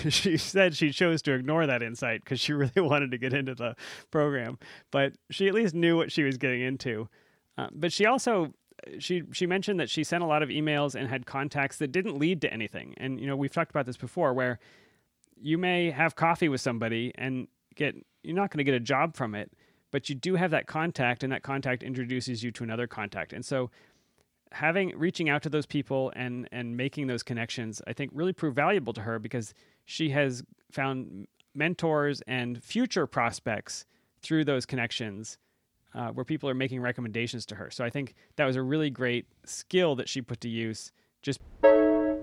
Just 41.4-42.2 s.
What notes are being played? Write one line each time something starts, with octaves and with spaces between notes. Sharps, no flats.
D#4 A4 C#5 E5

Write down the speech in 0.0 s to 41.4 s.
she said she chose to ignore that insight because she really wanted to get into the program, but she at least knew what she was getting into. Uh, but she also she she mentioned that she sent a lot of emails and had contacts that didn't lead to anything. And you know we've talked about this before, where you may have coffee with somebody and get you're not going to get a job from it, but you do have that contact, and that contact introduces you to another contact. And so having reaching out to those people and and making those connections i think really proved valuable to her because she has found mentors and future prospects through those connections uh, where people are making recommendations to her. So i think that was a really great skill that she put to use just